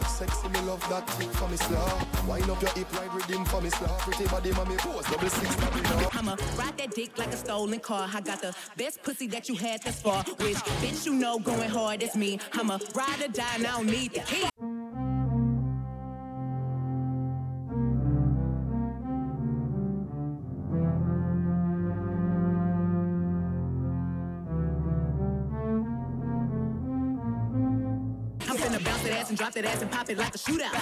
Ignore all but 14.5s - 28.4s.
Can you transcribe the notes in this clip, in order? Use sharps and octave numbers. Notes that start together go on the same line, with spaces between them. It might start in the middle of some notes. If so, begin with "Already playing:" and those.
A#3
C2 C3 C4
A#3
C4
F1 F2 C3
C2 C3 A#3
D3
E3
A#3
D2 C3 C4
A#3
G3
D3
G1 F2 C3
E3
F3
A1 G2
F1 F2 C3
F3
D2 C3 E3
E3
G3
A3
F1 E2 C3 A#3
A#3
A3
C4
A#1 A2 A#3
C4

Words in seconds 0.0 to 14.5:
Sexy, me love that tick for me slaw. Wind up your hip like rhythm for me slaw. Pretty body, mommy pose, double six, double now. I'ma ride that dick like a stolen car. I got the best pussy that you had thus far. Which bitch you know going hard is me. I'ma ride or die and I don't need the key.